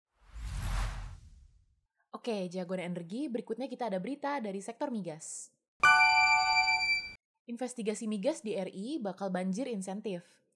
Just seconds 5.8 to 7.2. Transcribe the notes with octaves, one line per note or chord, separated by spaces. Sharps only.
F#5 A5 D6 F#6 D7